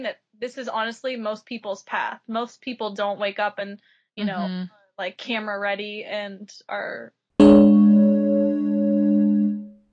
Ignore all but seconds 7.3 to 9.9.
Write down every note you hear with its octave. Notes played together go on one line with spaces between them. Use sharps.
G#3 D4 C#5